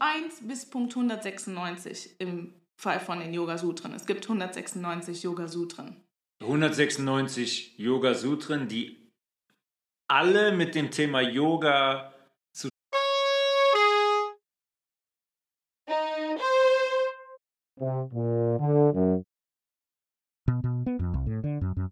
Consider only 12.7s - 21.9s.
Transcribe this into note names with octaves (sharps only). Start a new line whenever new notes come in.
C#5
G#4
D#4
C5
C3
A#2
D3
F#2
B2
B2
B3
F2
C2
A2
D3
F#2
F#2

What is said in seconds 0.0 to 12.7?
1 bis Punkt 196 im Fall von den Yoga Sutren. Es gibt 196 Yoga Sutren. 196 Yoga Sutren, die alle mit dem Thema Yoga zu